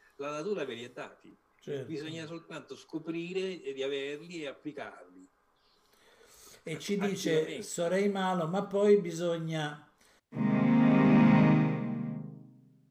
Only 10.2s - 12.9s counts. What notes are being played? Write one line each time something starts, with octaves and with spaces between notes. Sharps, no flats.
C3 D#3 G3 G#3 A#3